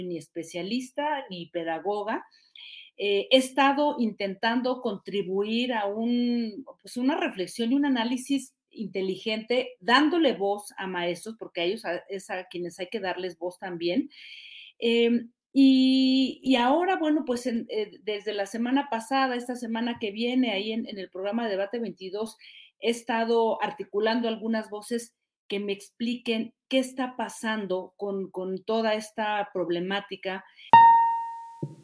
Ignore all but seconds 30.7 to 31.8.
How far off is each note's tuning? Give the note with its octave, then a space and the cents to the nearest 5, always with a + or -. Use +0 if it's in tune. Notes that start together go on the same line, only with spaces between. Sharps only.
A#5 -20